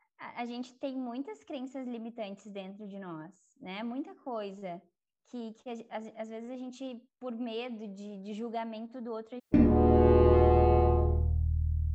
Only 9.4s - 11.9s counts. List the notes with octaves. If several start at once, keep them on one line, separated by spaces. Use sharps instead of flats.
D#1 B2 G#3 A#3 D4 F4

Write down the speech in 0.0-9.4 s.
a, a gente tem muitas crenças limitantes dentro de nós, né? Muita coisa que, que às, às, vezes a gente, por medo de, de julgamento do outro, a